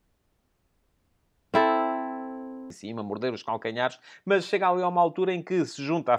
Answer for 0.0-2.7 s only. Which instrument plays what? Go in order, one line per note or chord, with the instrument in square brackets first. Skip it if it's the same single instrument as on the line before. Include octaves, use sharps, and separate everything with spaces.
[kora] C4 E4 A4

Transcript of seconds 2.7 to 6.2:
cima, morder os calcanhares, mas chega ali a uma altura em que se junta a